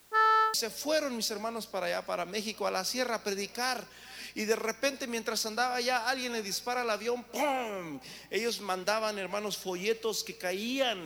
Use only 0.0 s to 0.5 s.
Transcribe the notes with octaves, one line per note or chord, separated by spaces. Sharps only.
A4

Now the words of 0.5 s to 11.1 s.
se fueron mis hermanos para allá, para México, a la sierra a predicar. Y de repente mientras andaba allá, alguien le dispara al avión, ¡pum! Ellos mandaban, hermanos, folletos que caían,